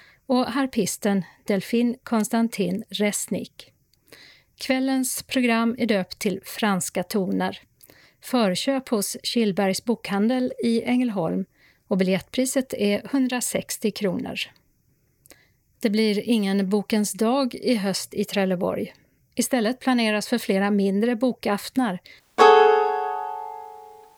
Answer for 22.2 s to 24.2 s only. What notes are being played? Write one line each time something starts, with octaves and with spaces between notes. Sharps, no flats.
G#4 A4 C#5 F#5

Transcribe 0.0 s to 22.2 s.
och harpisten Delfin Konstantin Resnik. Kvällens program är döpt till Franska toner. Förköp hos Killbergs bokhandel i Ängelholm och biljettpriset är 160 kronor. Det blir ingen Bokens dag i höst i Trelleborg. Istället planeras för flera mindre bokaftnar